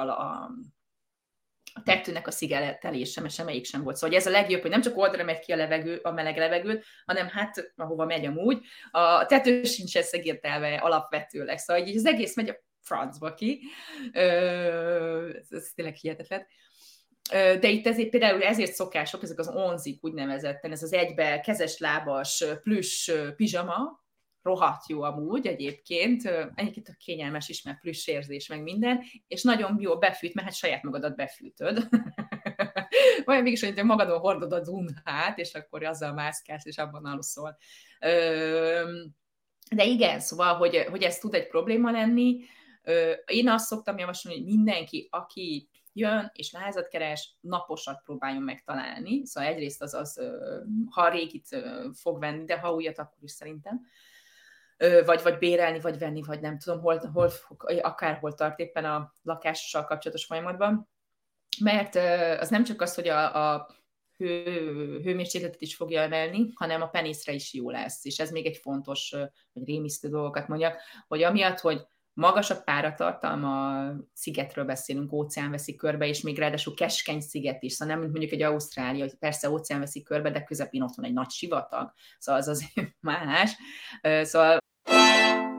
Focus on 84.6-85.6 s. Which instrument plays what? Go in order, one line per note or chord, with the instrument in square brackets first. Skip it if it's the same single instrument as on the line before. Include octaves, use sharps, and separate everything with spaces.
[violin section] A3 C4 F4 E5